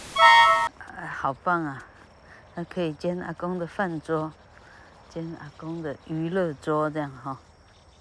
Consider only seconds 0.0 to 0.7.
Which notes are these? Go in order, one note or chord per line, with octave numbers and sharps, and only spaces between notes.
E5 A#5 C6 C#6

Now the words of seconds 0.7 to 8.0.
好棒啊，他可以兼阿公的饭桌，兼阿公的娱乐桌这样哈，